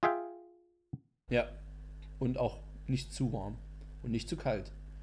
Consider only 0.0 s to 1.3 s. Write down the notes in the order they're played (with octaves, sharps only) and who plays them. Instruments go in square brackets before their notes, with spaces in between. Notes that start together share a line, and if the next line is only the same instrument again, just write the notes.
[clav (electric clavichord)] F4 G#4 E5 F5 G5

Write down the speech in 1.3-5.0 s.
Ja. Und auch nicht zu warm und nicht zu kalt.